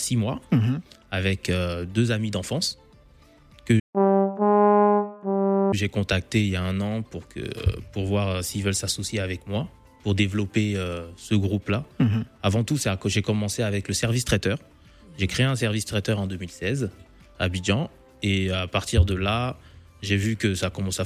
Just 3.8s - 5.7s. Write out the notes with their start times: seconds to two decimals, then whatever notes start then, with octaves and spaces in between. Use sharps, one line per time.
3.96 G3
4.40 G#3
5.25 G3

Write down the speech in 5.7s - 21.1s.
j'ai contactés il y a un an pour, que, pour voir s'ils veulent s'associer avec moi. pour développer euh, ce groupe-là. Mhm. Avant tout, c'est que j'ai commencé avec le service traiteur. J'ai créé un service traiteur en 2016 à Abidjan. Et à partir de là, j'ai vu que ça commence à